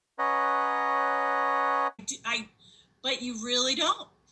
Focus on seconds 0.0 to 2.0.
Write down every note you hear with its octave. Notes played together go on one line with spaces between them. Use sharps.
C#4 B4 C#5 D#5 F#5 A#5